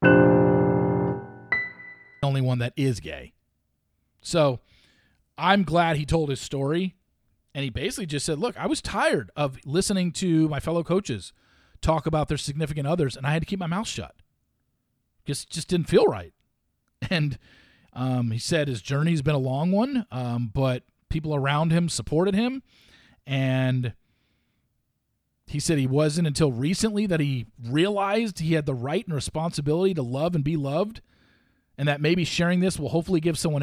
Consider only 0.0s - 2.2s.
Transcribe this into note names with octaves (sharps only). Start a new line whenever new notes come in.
F1 A#2 D4 C5 F#6 E7
B6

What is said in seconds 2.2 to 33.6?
only one that is gay. So I'm glad he told his story. And he basically just said, Look, I was tired of listening to my fellow coaches talk about their significant others, and I had to keep my mouth shut. Just just didn't feel right. And um, he said his journey's been a long one, um, but people around him supported him. And he said he wasn't until recently that he realized he had the right and responsibility to love and be loved and that maybe sharing this will hopefully give someone